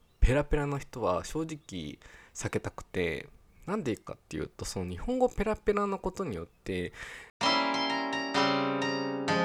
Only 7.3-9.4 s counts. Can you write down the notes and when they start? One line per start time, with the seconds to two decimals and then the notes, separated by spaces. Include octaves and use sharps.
7.41 G3 A#3 C#4 E4 C6
7.74 C6
7.90 A#5
8.13 A#5
8.34 C#3 G3 C4 C6
8.82 A#5
9.28 F3 G#3